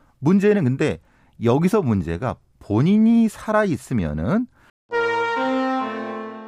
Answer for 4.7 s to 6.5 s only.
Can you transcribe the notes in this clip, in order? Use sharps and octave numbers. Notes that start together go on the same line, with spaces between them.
A2 A#4
C4
A#2 A3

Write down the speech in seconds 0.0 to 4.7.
문제는 근데 여기서 문제가 본인이 살아 있으면은